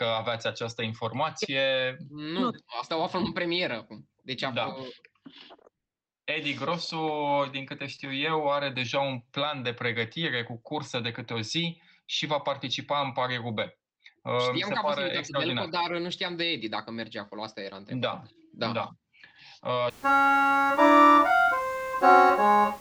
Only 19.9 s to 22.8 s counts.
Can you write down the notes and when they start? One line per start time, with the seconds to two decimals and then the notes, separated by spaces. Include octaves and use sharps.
20.04 C#4 C#5
20.78 D4 E4 A#5 D6
21.25 F5 F#5
21.52 C5
22.02 C4 C#4 F#4 C#5
22.38 G#3 C#5